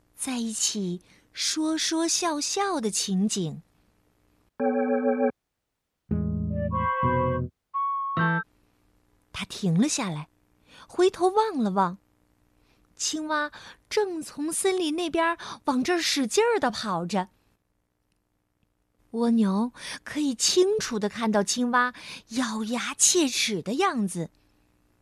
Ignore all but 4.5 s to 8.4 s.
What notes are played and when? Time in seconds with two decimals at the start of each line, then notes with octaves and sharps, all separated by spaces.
4.60 B3 A4 C#5 G5
6.11 A1 E2 G#3
6.50 D5
6.71 C5 B5 C#6
7.03 F1 B2
7.74 C#6
8.17 E3 A4 E6 G6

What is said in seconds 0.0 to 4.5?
在一起说说笑笑的情景。